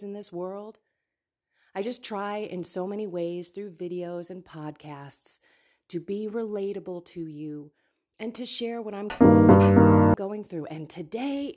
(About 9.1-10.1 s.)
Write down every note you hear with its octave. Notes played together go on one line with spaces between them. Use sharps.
G2 D#3 A#3
G2
D#3 A#3